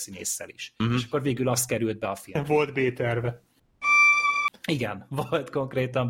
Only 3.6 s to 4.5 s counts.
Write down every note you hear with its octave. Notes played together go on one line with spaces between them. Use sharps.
D6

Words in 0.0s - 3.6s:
színésszel is. Uh-huh. És akkor végül az került be a film. Volt B-terve.